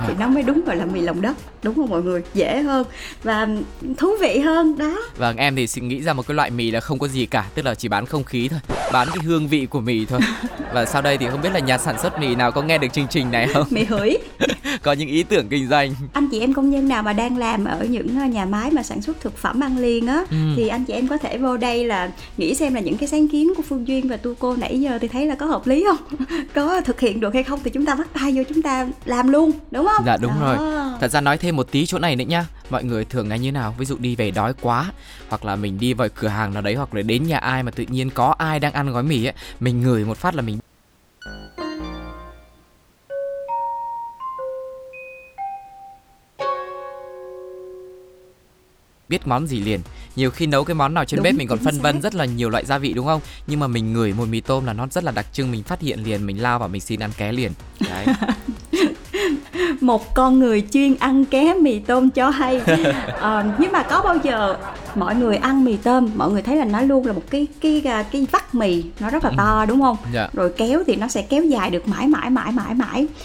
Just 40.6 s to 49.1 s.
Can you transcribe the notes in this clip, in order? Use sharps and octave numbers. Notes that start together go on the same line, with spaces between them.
G#1 F#6
D#4 F4 A#5 G6 C7
A#1 D6
C#5
A#5
C6
C5
D#7
G5
F#4 C5 C#5 G#5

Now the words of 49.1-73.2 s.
biết món gì liền. Nhiều khi nấu cái món nào trên đúng, bếp mình còn phân vân rất là nhiều loại gia vị đúng không? Nhưng mà mình ngửi mùi mì tôm là nó rất là đặc trưng mình phát hiện liền mình lao vào mình xin ăn ké liền. Đấy một con người chuyên ăn ké mì tôm cho hay. À, nhưng mà có bao giờ mọi người ăn mì tôm mọi người thấy là nó luôn là một cái cái cái, cái vắt mì nó rất là ừ. to đúng không? Dạ. rồi kéo thì nó sẽ kéo dài được mãi mãi mãi mãi mãi.